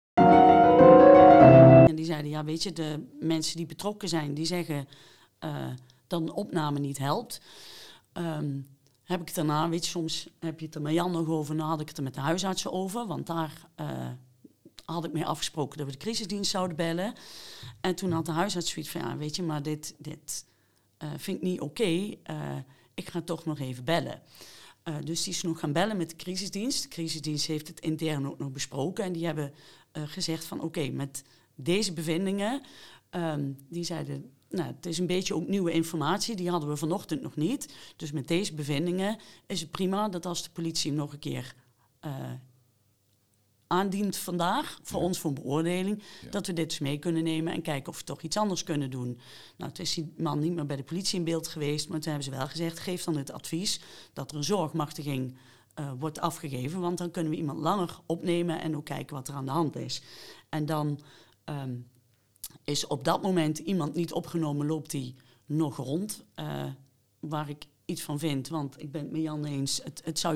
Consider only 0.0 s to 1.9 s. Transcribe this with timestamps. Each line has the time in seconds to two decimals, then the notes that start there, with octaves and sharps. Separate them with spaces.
0.17 D#2 D#3 F#3 F5
0.32 F#5
0.49 F5
0.64 B4
0.79 D#2 D#3 F#3 C5
1.00 C#5
1.15 F#5
1.19 F5
1.30 F5
1.40 D2 C3 E3 E5
1.70 E5